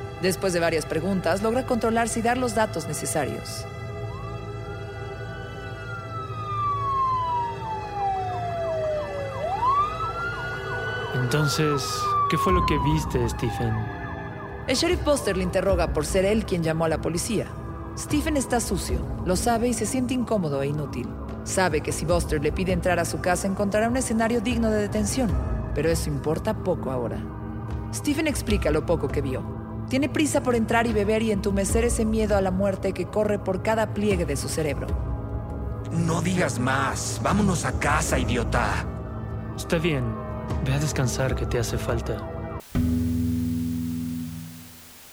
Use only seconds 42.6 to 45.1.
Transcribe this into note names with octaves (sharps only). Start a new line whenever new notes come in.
E2 G#2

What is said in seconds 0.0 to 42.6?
Después de varias preguntas, logra controlarse y dar los datos necesarios. Entonces, ¿qué fue lo que viste, Stephen? El sheriff Buster le interroga por ser él quien llamó a la policía. Stephen está sucio, lo sabe y se siente incómodo e inútil. Sabe que si Buster le pide entrar a su casa encontrará un escenario digno de detención, pero eso importa poco ahora. Stephen explica lo poco que vio. Tiene prisa por entrar y beber y entumecer ese miedo a la muerte que corre por cada pliegue de su cerebro. No digas más. Vámonos a casa, idiota. Está bien. Ve a descansar que te hace falta.